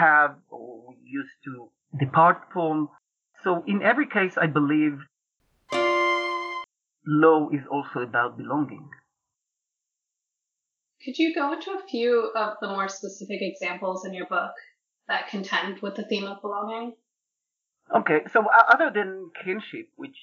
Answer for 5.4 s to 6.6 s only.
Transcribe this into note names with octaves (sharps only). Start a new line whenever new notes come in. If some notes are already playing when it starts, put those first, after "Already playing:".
F4 D5 C6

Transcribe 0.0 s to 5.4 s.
have or we used to depart from. So in every case, I believe